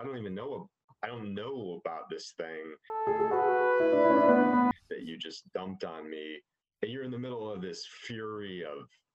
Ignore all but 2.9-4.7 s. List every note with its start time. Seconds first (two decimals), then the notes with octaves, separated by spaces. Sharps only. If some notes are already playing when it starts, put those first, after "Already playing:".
Already playing: A4
3.07 G#4
3.20 G#4
3.31 F#4 B4
3.80 E4
3.92 D4
4.05 E4
4.10 C#4
4.16 D4
4.28 B3 B4
4.53 B3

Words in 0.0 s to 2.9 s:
I don't even know, I don't know about this thing